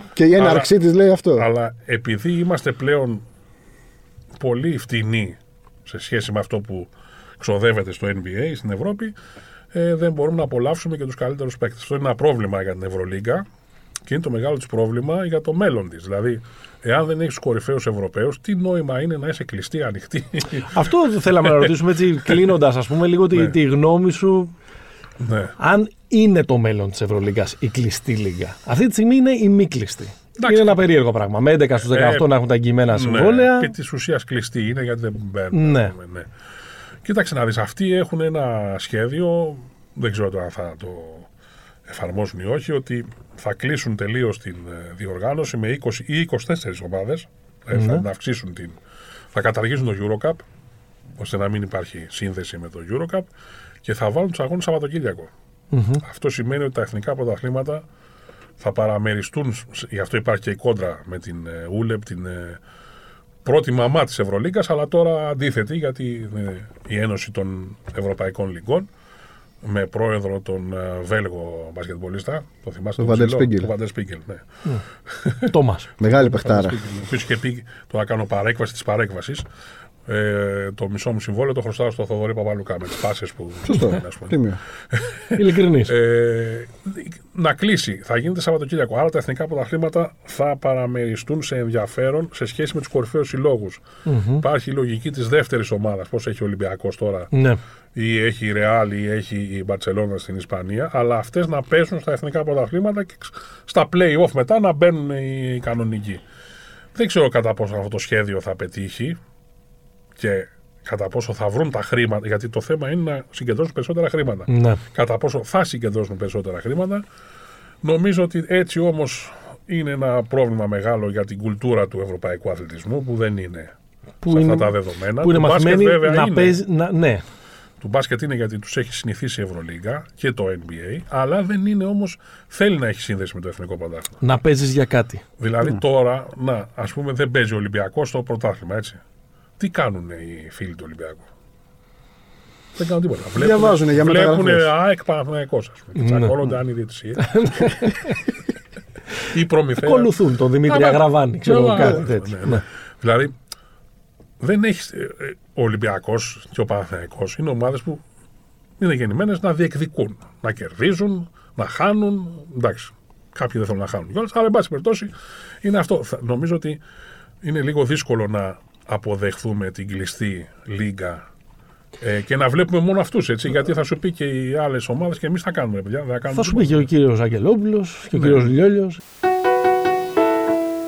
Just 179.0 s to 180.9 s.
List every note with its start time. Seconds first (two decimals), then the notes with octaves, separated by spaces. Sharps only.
179.23 F#4
179.44 F#4 B4
179.64 F#4
179.85 F#4
180.17 E4 A4
180.48 E4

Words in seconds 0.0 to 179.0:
και η έναρξή της λέει αυτό. Αλλά επειδή είμαστε πλέον πολύ φτηνοί σε σχέση με αυτό που ξοδεύεται στο NBA στην Ευρώπη, ε, δεν μπορούμε να απολαύσουμε και τους καλύτερους παίκτες. Αυτό είναι ένα πρόβλημα για την Ευρωλίγκα και είναι το μεγάλο της πρόβλημα για το μέλλον της. Δηλαδή, εάν δεν έχεις κορυφαίους Ευρωπαίους, τι νόημα είναι να είσαι κλειστή, ανοιχτή; Αυτό θέλαμε να ρωτήσουμε έτσι, κλείνοντας, ας πούμε, λίγο τη, Ναι. τη γνώμη σου. ναι. Αν είναι το μέλλον της Ευρωλίγκας η κλειστή λίγα. Αυτή τη στιγμή είναι η μη κλειστή. Εντάξει. Είναι ένα περίεργο πράγμα. Με 11 στους 18 Ε, να έχουν τα εγγυημένα συμβόλαια. Ναι, επί της ουσίας κλειστή είναι γιατί δεν μπαίνουν. Ναι. ας πούμε, ναι. Κοίταξε να δεις, αυτοί έχουν ένα σχέδιο, δεν ξέρω τώρα αν θα το εφαρμόσουν ή όχι, ότι θα κλείσουν τελείως την ε, διοργάνωση με 20 ή 24 ομάδες, δηλαδή θα Ναι. αυξήσουν την... θα καταργήσουν το Eurocup, ώστε να μην υπάρχει σύνδεση με το Eurocup και θα βάλουν τους αγώνες Σαββατοκύριακο. Αυτό σημαίνει ότι τα εθνικά πρωταθλήματα θα παραμεριστούν, γι' αυτό υπάρχει και η κόντρα με την ε, Ούλεπ, την ε, πρώτη μαμά της Ευρωλίγκας, αλλά τώρα αντίθετη γιατί ε, η Ένωση των Ευρωπαϊκών Λιγκών με πρόεδρο τον ε, Βέλγο μπασκετμπολίστα, το θυμάστε Το τον Van der ψηλό, Spiegel. τον Van der Spiegel, ναι. Τόμας. Μεγάλη παιχτάρα. Ο οποίο είχε πει το να κάνω παρέκβαση της παρέκβασης. Ε, το μισό μου συμβόλαιο το χρωστάω στο Θοδωρή Παπαλουκά με τις πάσε που. Σωστό. έκανε, ας πούμε. Τίμιο. Ειλικρινής. Ε, να κλείσει. Θα γίνεται Σαββατοκύριακο. Άρα τα εθνικά πρωταθλήματα θα παραμεριστούν σε ενδιαφέρον σε σχέση με τους κορυφαίους συλλόγους. Υπάρχει η λογική της δεύτερης ομάδας. Πώς έχει ο Ολυμπιακός τώρα, ναι. ή έχει η Ρεάλ, ή έχει η Μπαρσελόνα στην Ισπανία. Αλλά αυτές να πέσουν στα εθνικά πρωταθλήματα και στα play-off μετά να μπαίνουν οι κανονικοί. Δεν ξέρω κατά πόσο αυτό το σχέδιο θα πετύχει και κατά πόσο θα βρουν τα χρήματα. Γιατί το θέμα είναι να συγκεντρώσουν περισσότερα χρήματα ναι. κατά πόσο θα συγκεντρώσουν περισσότερα χρήματα. Νομίζω ότι έτσι όμως είναι ένα πρόβλημα μεγάλο για την κουλτούρα του ευρωπαϊκού αθλητισμού που δεν είναι Που σε είναι, αυτά τα δεδομένα. που είναι Του μπάσκετ μαθημένοι βέβαια να είναι. παίζει. Να, ναι. Του μπάσκετ είναι γιατί τους έχει συνηθίσει η Ευρωλίγκα και το NBA, αλλά δεν είναι όμως, θέλει να έχει σύνδεση με το εθνικό πρωτάθλημα. Να παίζεις για κάτι. Δηλαδή Ναι. τώρα, να, ας πούμε δεν παίζει ο Ολυμπιακός στο πρωτάθλημα, έτσι. Τι κάνουν οι φίλοι του Ολυμπιακού; Δεν κάνουν τίποτα. Διαβάζουνε για Βλέπουν μεταγραφές. ΑΕΚ Παναθηναϊκός, ας πούμε. Και Ναι. τσακώνονται αν η διαιτησία. Ή προμηθέα. Ακολουθούν τον Δημήτρη Άμα- Αγραβάνη, ξέρω εγώ, Ναι, κάτι ναι, τέτοιο. ναι, ναι. Δηλαδή, δεν έχει. Ο Ολυμπιακός και ο Παναθηναϊκός είναι ομάδες που είναι γεννημένες να διεκδικούν, να κερδίζουν, να χάνουν. Εντάξει, κάποιοι δεν θέλουν να χάνουν κιόλας, αλλά εν πάση περιπτώσει είναι αυτό. Θα- Νομίζω ότι είναι λίγο δύσκολο να αποδεχθούμε την κλειστή λίγα ε, και να βλέπουμε μόνο αυτούς έτσι. Γιατί θα σου πει και οι άλλες ομάδες και εμείς θα κάνουμε. Παιδιά, δεν θα, κάνουμε Θα σου πει τίποτα. και ο κύριος Αγγελόπουλος και ο Ναι. κύριος Λιόλιος.